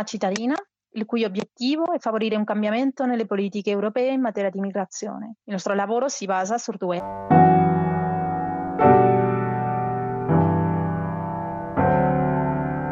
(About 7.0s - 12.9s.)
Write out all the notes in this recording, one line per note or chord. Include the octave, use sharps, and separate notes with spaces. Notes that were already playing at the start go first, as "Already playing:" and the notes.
Already playing: G2
F#2 E3 B3 F#4
B2 G3 D4 F#4 A4
G2 E3 B3
D2 D3 F#3 C4 F#4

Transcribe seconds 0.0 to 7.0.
cittadina il cui obiettivo è favorire un cambiamento nelle politiche europee in materia di migrazione. Il nostro lavoro si basa su due